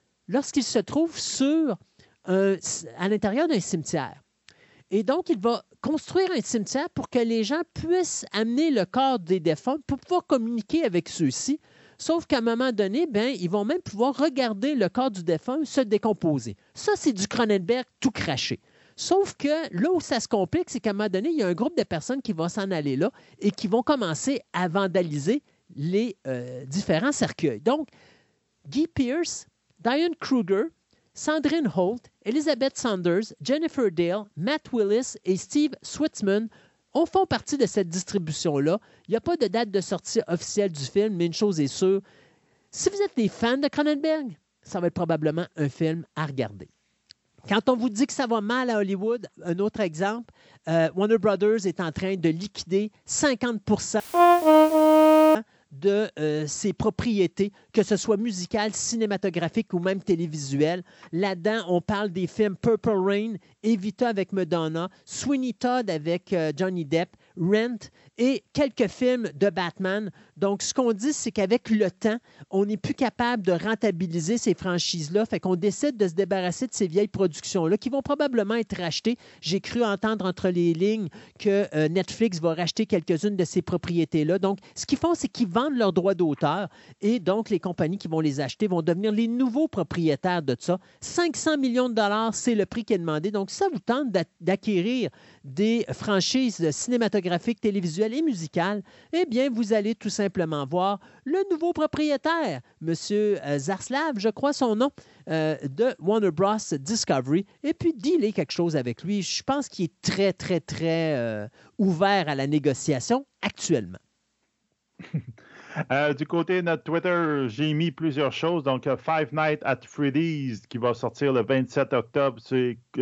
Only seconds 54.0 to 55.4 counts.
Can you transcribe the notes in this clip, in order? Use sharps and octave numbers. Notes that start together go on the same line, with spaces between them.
F4
D#4
D#4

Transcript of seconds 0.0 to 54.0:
lorsqu'ils se trouvent sur à l'intérieur d'un cimetière. Et donc, il va construire un cimetière pour que les gens puissent amener le corps des défunts pour pouvoir communiquer avec ceux-ci. Sauf qu'à un moment donné, ben, ils vont même pouvoir regarder le corps du défunt se décomposer. Ça, c'est du Cronenberg tout craché. Sauf que là où ça se complique, c'est qu'à un moment donné, il y a un groupe de personnes qui vont s'en aller là et qui vont commencer à vandaliser les euh, différents cercueils. Donc, Guy Pierce, Diane Kruger, Sandrine Holt, Elizabeth Saunders, Jennifer Dale, Matt Willis et Steve Switzman on font partie de cette distribution-là. Il n'y a pas de date de sortie officielle du film, mais une chose est sûre, si vous êtes des fans de Cronenberg, ça va être probablement un film à regarder. Quand on vous dit que ça va mal à Hollywood, un autre exemple, euh, Warner Brothers est en train de liquider 50